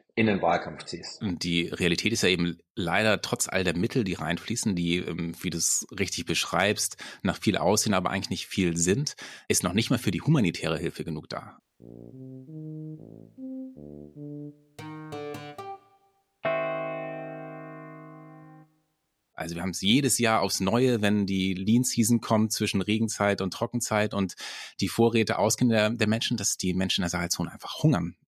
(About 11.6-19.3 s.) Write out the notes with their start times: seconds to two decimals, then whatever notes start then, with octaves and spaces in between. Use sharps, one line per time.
11.80 A#1
12.12 C3
12.48 D#3
12.98 A1
13.38 C4
13.76 D2
14.16 D3
14.79 D#3
15.12 D3
15.34 D3
15.58 G4
16.45 D#3 C4 F#4 E5